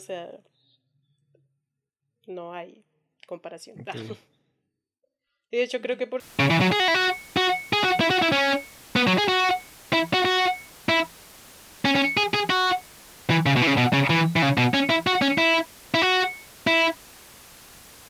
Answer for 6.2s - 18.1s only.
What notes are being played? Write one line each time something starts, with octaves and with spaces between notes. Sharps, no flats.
C#3
E3
F#3
G#4
F#4
E4
F#4
F#4
G#4
F#4
E4
F#4
E4
C#4
B3
F#3
G#4
F#4
E4
F#4
F#4
E4
C#4
C#4
G#4
G#4
F#4
E3
C#3
B2
E3
C#3
B2
C#3
E3
E3
C#3
B2
C#4
E4
F#4
C#4
E4
E4
F#4
E4